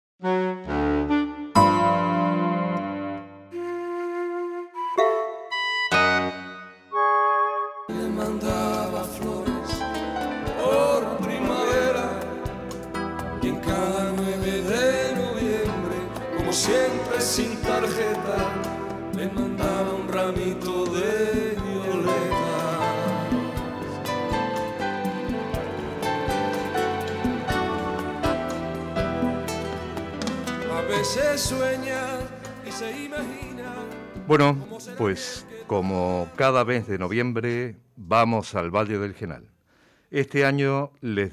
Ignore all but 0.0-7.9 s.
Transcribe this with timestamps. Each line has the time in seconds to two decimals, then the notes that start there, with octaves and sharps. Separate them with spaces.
0.23 F#3
0.67 D2
1.09 D4
1.56 G2 F3 B5 C6
3.52 F4
4.75 B5
4.98 G4 A4 E5 F5
5.51 B5
5.92 F#2 D#5 F#5
6.91 G#4 D5 C#6